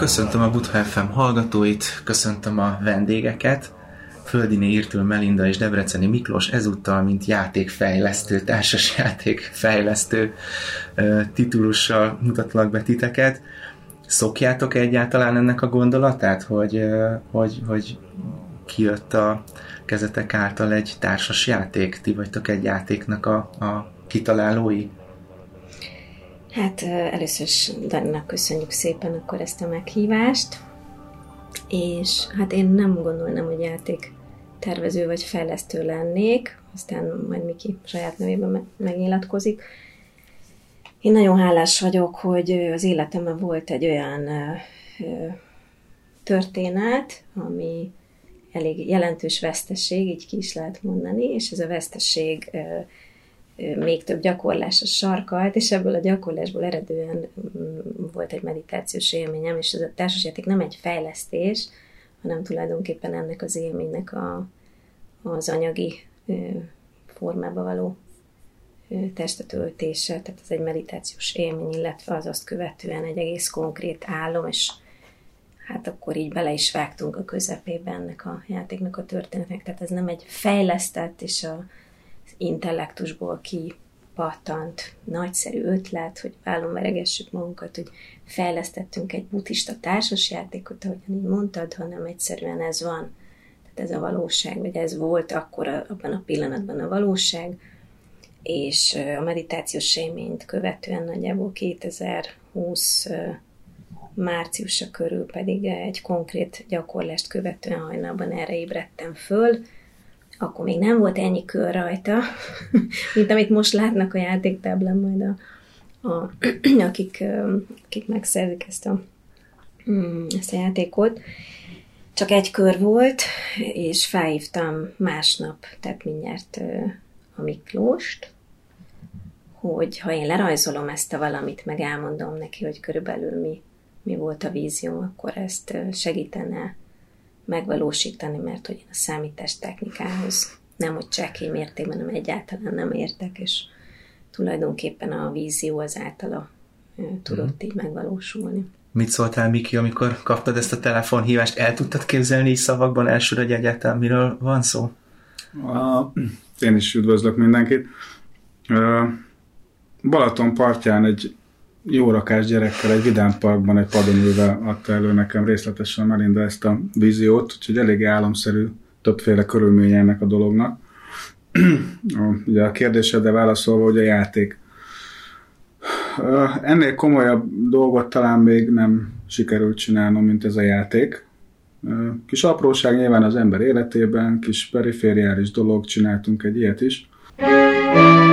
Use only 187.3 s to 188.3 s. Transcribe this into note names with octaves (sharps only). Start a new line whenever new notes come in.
C#4 G#4
E3 E4 D5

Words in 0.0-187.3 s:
Köszöntöm a Buddha FM hallgatóit, köszöntöm a vendégeket. Földiné Irtül Melinda és Debreceni Miklós ezúttal, mint játékfejlesztő, társasjátékfejlesztő titulussal mutatlak be titeket. Szokjátok egyáltalán ennek a gondolatát, hogy, hogy, hogy kijött a kezetek által egy társas játék? Ti vagytok egy játéknak a, a kitalálói? Hát először is Daninak köszönjük szépen akkor ezt a meghívást, és hát én nem gondolnám, hogy játék tervező vagy fejlesztő lennék, aztán majd Miki saját nevében megnyilatkozik. Én nagyon hálás vagyok, hogy az életemben volt egy olyan történet, ami elég jelentős veszteség, így ki is lehet mondani, és ez a veszteség még több gyakorlásra sarkalt, és ebből a gyakorlásból eredően mm, volt egy meditációs élményem, és ez a társasjáték nem egy fejlesztés, hanem tulajdonképpen ennek az élménynek a, az anyagi formába való testetöltése, tehát ez egy meditációs élmény, illetve az azt követően egy egész konkrét álom, és hát akkor így bele is vágtunk a közepébe ennek a játéknak a történetnek, tehát ez nem egy fejlesztett és a intellektusból kipattant nagyszerű ötlet, hogy vállon veregessük magunkat, hogy fejlesztettünk egy buddhista társasjátékot, ahogyan így mondtad, hanem egyszerűen ez van. Tehát ez a valóság, vagy ez volt akkor abban a pillanatban a valóság, és a meditációs élményt követően nagyjából 2020 márciusa körül pedig egy konkrét gyakorlást követően hajnalban erre ébredtem föl, akkor még nem volt ennyi kör rajta, mint amit most látnak a játéktáblán majd a, a, akik, akik megszerzik ezt a, mm, ezt a játékot. Csak egy kör volt, és felhívtam másnap, tehát mindjárt a Miklóst, hogy ha én lerajzolom ezt a valamit, meg elmondom neki, hogy körülbelül mi, mi volt a vízió, akkor ezt segítene megvalósítani, mert hogy én a számítás technikához nem, hogy csekély mértékben, hanem egyáltalán nem értek, és tulajdonképpen a vízió az általa tudott mm. így megvalósulni. Mit szóltál, Miki, amikor kaptad ezt a telefonhívást? El tudtad képzelni így szavakban elsőre, hogy egyáltalán miről van szó? A, én is üdvözlök mindenkit. Balaton partján egy jó rakás gyerekkel egy vidám parkban egy padon ülve adta elő nekem részletesen Melinda ezt a víziót, úgyhogy eléggé álomszerű többféle körülménye ennek a dolognak. Ugye a kérdésedre válaszolva, hogy a játék. Ennél komolyabb dolgot talán még nem sikerült csinálnom, mint ez a játék. Kis apróság nyilván az ember életében, kis perifériális dolog, csináltunk egy ilyet is.